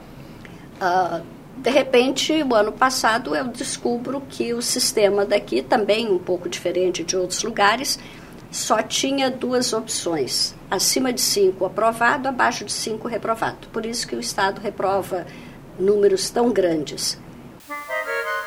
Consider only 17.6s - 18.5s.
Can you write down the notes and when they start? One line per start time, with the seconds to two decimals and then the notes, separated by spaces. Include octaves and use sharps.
17.67 D4
17.88 C5 D#5 E5 A#5
18.04 A#4 C#5 F6
18.23 D#5 C6 D#6 F#6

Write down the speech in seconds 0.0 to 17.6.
uh, de repente, o ano passado eu descubro que o sistema daqui, também um pouco diferente de outros lugares, só tinha duas opções: acima de 5 aprovado, abaixo de 5 reprovado. Por isso que o Estado reprova números tão grandes.